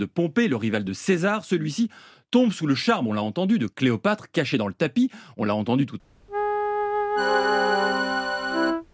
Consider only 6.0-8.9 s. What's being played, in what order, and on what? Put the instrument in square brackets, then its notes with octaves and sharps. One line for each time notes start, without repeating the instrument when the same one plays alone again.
[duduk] G#4
[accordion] G3 C4 F#6
[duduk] E4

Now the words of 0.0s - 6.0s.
Pompée, le rival de César, celui-ci tombe sous le charme, on l'a entendu, de Cléopâtre cachée dans le tapis, on l'a entendu tout